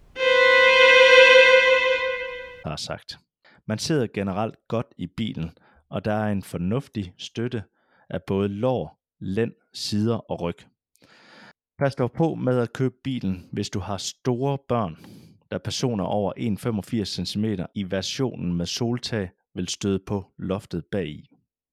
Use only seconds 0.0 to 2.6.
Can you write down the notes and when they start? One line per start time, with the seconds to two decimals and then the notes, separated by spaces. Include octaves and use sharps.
0.18 B4 C5